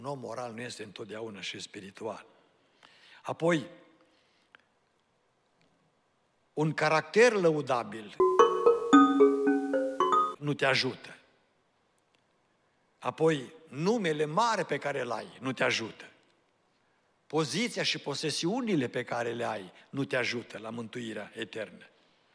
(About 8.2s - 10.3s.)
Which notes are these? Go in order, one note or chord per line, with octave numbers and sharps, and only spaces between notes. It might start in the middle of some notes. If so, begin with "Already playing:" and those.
Already playing: F#4
A#4 C#6
A#4
C#4 D#6
G#4
C#4
C5
F#4 C#6
D#6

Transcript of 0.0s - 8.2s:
om moral nu este întotdeauna și spiritual. Apoi, un caracter lăudabil